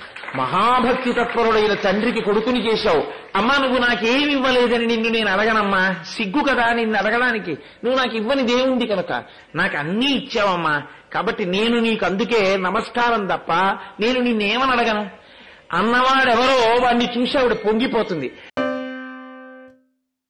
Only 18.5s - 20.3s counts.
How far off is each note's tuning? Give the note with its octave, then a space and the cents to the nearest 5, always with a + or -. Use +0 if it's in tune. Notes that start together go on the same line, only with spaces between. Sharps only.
C4 -20 D5 +10